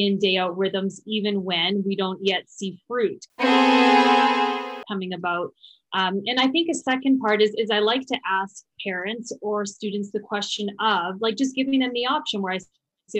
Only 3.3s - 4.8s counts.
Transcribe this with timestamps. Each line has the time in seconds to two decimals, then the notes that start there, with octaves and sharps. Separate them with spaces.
3.42 B3 C4 G#4 A4